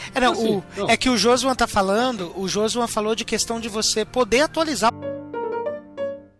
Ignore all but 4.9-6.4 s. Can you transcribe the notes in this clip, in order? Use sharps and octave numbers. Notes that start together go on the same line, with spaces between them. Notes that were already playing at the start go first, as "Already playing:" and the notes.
Already playing: G2 D3
C#5
A#4
A4
A#4
D5
C#5